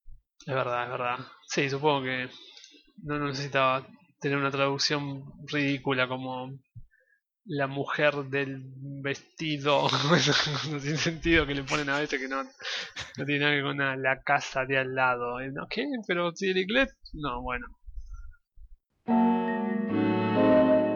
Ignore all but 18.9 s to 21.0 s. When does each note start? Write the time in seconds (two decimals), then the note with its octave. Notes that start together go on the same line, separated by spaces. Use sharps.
19.08 F#3 A#3 E5 F#5 A5
19.48 G#3 A#6
19.90 A2 F#3 A3 C#4 D#4 F#4
20.35 C4 D#4 G#4 A4 C5 D#5